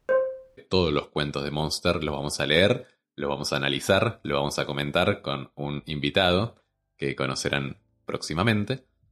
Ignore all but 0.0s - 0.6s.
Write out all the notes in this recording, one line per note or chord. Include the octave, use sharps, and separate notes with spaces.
C5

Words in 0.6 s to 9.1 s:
todos los cuentos de Monster, los vamos a leer, los vamos a analizar, los vamos a comentar con un invitado que conocerán próximamente.